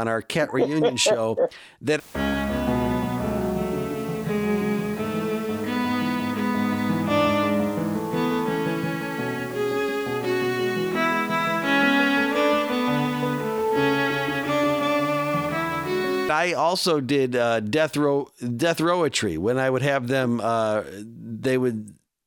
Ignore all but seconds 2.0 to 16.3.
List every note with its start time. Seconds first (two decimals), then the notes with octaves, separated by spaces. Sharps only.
2.15 C#2 C#4
2.32 C#2
2.50 C#2 B3
2.67 B2
2.85 F#3
3.02 B2
3.20 C#2 A3
3.38 F#3
3.55 E2 A3
3.73 C#3
3.91 C#3
4.08 E2
4.26 E2 G#3
4.43 F#3
4.61 C#3
4.79 E2
4.96 G#2 A3
5.14 E3
5.31 G#3
5.49 G#2
5.66 G#3 B3
5.84 G#2
6.02 E3
6.19 G#2
6.36 G#3 B3
6.54 G#2
6.72 G#2
6.90 E3
7.07 G#2 D4
7.25 G#2
7.43 G#3
7.60 G#2
7.77 E3
7.95 A3
8.13 E3 B3
8.31 A3
8.48 E3 C#4
8.66 E3
8.83 E3
9.01 A3
9.18 B2
9.36 B2
9.53 C#4 G#4
9.71 C#4
9.89 C#4
10.06 B2
10.24 C#4 F#4
10.41 B2
10.59 G#3
10.76 E3
10.94 B3 E4
11.12 G#3
11.29 E3 E4
11.47 E3
11.64 G#3 C#4
11.82 B3
11.99 B4
12.17 A3
12.34 D4 B4
12.52 A3
12.70 B3 B4
12.88 D3
13.05 D3
13.23 B4
13.40 A3 A4
13.58 A4
13.75 C#3 C#4
13.93 A4
14.10 C#3
14.28 C#3
14.46 C#3 D4
14.63 C#3
14.81 C#4 D4
14.99 D3
15.16 D3
15.34 E2
15.51 E2 E4
15.69 D3
15.86 G#3 F#4
16.04 C#4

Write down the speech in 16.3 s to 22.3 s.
I also did uh, death row death rowetry when I would have them. Uh, they would